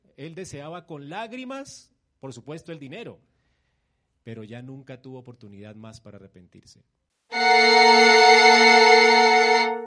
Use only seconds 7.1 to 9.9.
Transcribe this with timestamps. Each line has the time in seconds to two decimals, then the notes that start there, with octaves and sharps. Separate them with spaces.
7.34 A#3 A4 F#5 A#5 C7 C#7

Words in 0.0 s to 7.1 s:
él deseaba con lágrimas, por supuesto, el dinero, pero ya nunca tuvo oportunidad más para arrepentirse.